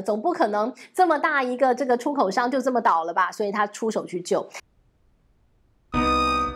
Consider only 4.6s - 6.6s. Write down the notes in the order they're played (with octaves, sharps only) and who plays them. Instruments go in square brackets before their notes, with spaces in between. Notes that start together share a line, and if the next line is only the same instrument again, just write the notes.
[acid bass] C2 [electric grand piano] B3 D#4 [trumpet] D#6